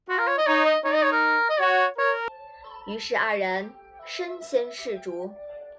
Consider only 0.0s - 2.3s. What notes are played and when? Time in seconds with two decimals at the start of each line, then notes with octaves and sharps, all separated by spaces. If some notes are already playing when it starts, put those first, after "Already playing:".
0.09 F4 F#4
0.19 A#4
0.27 C#5
0.38 D#5
0.47 D#4 C#5
0.65 D#5
0.85 D#4 C#5
0.94 D#5
1.03 C#5
1.13 A#4
1.50 D#5
1.60 F#4 C#5
1.98 A#4 C#5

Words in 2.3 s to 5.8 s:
于是二人身先士卒，